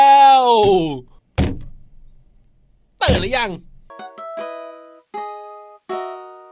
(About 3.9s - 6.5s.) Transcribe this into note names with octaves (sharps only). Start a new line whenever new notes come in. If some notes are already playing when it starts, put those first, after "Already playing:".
Already playing: E4 A#4 C#5
F#5
E5
E4 B4 D#5
G#4 D#5
F#4 A#4 D#5 E5